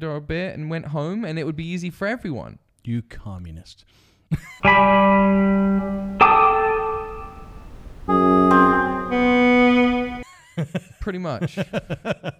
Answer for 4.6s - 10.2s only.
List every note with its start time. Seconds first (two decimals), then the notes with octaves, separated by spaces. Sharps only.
4.65 G3 G#5 B5
6.21 A4 G5 A5 D6 D#6
8.09 F#2 G#4
8.51 C4
9.11 B3